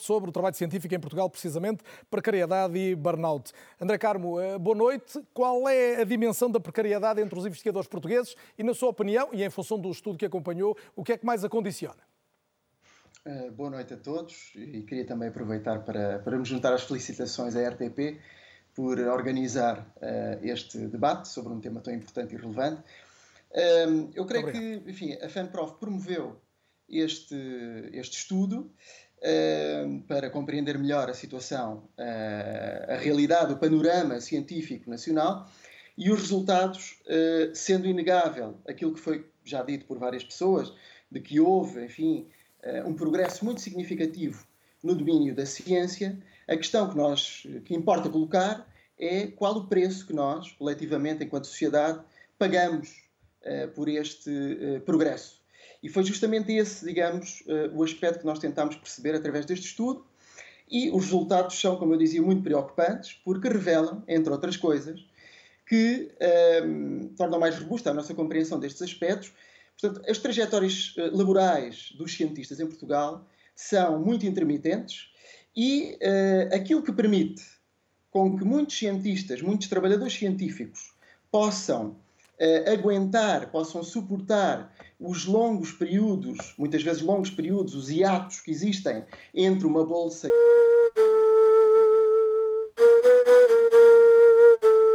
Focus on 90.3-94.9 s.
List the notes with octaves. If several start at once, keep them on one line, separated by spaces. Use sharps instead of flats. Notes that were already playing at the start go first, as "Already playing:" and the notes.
Already playing: A#4
A4
A#4
B4
B4
A#4
A#4
A4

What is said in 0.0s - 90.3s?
sobre o trabalho científico em Portugal, precisamente precariedade e burnout. André Carmo, boa noite. Qual é a dimensão da precariedade entre os investigadores portugueses e, na sua opinião, e em função do estudo que acompanhou, o que é que mais a condiciona? Uh, boa noite a todos e queria também aproveitar para, para me juntar às felicitações à RTP por organizar uh, este debate sobre um tema tão importante e relevante. Uh, eu creio Obrigado. que, enfim, a FEMPROF promoveu este, este estudo para compreender melhor a situação, a realidade, o panorama científico nacional e os resultados, sendo inegável aquilo que foi já dito por várias pessoas, de que houve, enfim, eh, um progresso muito significativo no domínio da ciência, a questão que nós que importa colocar é qual o preço que nós, coletivamente, enquanto sociedade, pagamos uh, por este uh, progresso. E foi justamente esse, digamos, uh, o aspecto que nós tentámos perceber através deste estudo, e os resultados são, como eu dizia, muito preocupantes, porque revelam, entre outras coisas, que tornam mais robusta a nossa compreensão destes aspectos Portanto, as trajetórias eh, laborais dos cientistas em Portugal são muito intermitentes e uh, aquilo que permite com que muitos cientistas, muitos trabalhadores científicos possam uh, aguentar, possam suportar os longos períodos, muitas vezes longos períodos, os hiatos que existem entre uma bolsa